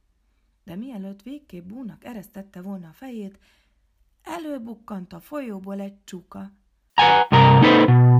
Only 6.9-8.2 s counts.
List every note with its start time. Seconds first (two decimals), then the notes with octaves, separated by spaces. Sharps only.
6.98 B4 F#5 G#5 A#5
7.32 G2 C3 A#4 A#5
7.61 A#3 D#4 A4 B4 C5
7.88 B2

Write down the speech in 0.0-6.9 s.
De mielőtt végképp búnak eresztette volna a fejét, előbukkant a folyóból egy csuka,